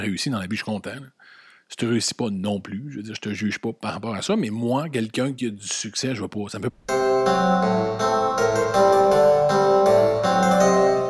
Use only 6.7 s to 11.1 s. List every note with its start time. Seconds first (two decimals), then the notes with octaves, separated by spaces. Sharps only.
6.89 C3 C5
7.26 F#3 C4
7.63 A2
8.00 A3 C4
8.38 A2 A#4
8.56 C5
8.74 G3 C4 D5
8.93 D5
9.12 D3 D5
9.49 G3 C4
9.86 A2 D5
10.24 F#3 C4
10.43 C5
10.51 D5
10.60 C3 D#5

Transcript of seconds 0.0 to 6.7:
réussit dans la vie, je suis content. Si tu réussis pas non plus, je veux dire, je te juge pas par rapport à ça, mais moi, quelqu'un qui a du succès, je veux pas, ça me fait